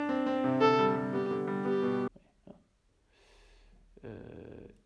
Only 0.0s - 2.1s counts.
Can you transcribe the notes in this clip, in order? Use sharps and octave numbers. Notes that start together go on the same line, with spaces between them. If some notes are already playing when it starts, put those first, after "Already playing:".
Already playing: D4
C4
C4
C3
D3 A4
G3
G3
B3 G4
D3
G3
B3 G4
B2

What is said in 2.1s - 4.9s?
Hein. Euh,